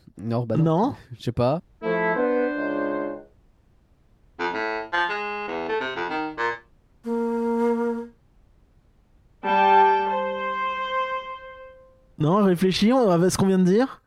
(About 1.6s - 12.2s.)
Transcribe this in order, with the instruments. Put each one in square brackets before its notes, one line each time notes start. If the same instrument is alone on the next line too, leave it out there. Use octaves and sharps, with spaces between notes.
[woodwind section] F3 E4 [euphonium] A3
[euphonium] B3 [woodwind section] D4 C5
[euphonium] C#2
[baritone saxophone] F2
A2
F3
G#3
E2
A3
C3
F2
D#3
A#2
[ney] A#3
[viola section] G3 G5 A5
C5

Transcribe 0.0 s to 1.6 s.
Non, bah non. Non, Je sais pas.